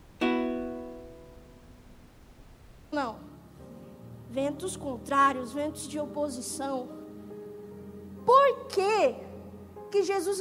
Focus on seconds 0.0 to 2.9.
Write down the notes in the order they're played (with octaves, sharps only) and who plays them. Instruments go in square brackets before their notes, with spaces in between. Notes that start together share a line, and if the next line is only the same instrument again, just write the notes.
[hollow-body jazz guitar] B3 E4 F#4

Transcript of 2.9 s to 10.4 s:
não? Ventos contrários, ventos de oposição. Por quê? que Jesus